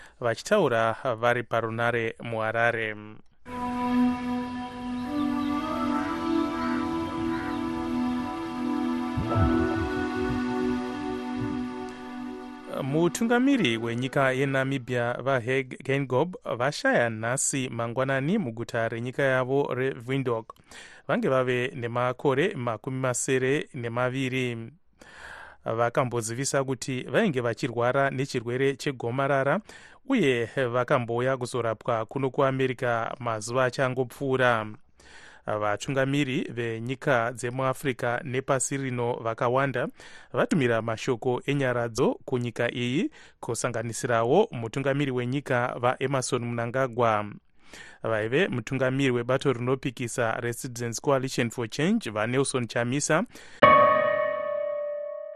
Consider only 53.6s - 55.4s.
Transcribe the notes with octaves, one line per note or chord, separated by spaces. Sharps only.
D5 D#5 C#6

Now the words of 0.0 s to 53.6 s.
vachitaura vari parunare muharare mutungamiri wenyika yenamibia vahag gengob vashaya nhasi mangwanani muguta renyika yavo revindok vange vave nemakore makumi masere nemaviri. Vakambozivisa kuti vainge vachirwara nechirwere chegomarara uye vakambouya kuzorapwa kuno kuamerica mazuva achangopfuura vatungamiri venyika dzemuafrica nepasi rino vakawanda vatumira mashoko enyaradzo kunyika iyi kusanganisirawo mutungamiri wenyika vaemarson munangagwa vaive mutungamiri webato rinopikisa recitizens coalition for change vanelson chamisa.